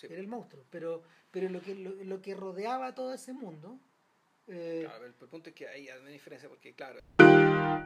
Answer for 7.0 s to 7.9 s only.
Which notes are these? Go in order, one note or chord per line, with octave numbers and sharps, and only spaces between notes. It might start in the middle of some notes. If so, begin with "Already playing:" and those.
D#3 G3 F4 G4 F#6 D7